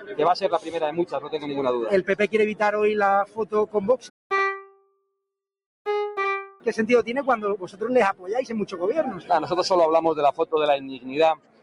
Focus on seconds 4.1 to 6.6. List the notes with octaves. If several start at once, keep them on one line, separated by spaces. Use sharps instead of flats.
G4
G#4
G4